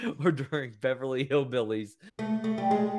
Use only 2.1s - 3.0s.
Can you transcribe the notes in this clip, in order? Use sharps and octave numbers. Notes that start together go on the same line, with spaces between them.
A3
A3
G3
G#3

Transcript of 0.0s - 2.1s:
or during Beverly Hillbillies